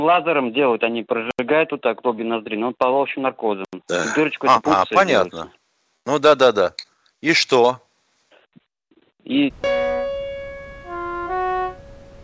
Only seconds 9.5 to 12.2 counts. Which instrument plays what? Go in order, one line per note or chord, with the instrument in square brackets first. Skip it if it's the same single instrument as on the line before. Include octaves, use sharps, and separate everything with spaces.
[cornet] B3 [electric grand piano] C#5
[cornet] F4
F#4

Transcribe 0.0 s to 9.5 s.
лазером делают, они прожигают вот так обе ноздри, но по общим наркозом. Да. Дырочку а, а, понятно. Делают. Ну да, да, да. И что? И